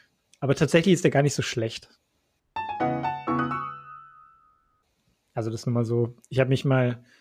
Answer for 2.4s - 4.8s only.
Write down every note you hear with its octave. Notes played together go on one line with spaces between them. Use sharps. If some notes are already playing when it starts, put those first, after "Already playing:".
A5
G#5
E2 C#3 E3 B3 D#5 F#5
F#5 A5
E2 C#3 E3 B3 C#6 E6
D#6 F#6
C#6 E6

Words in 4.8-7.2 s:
Also das nur mal so. Ich habe mich mal,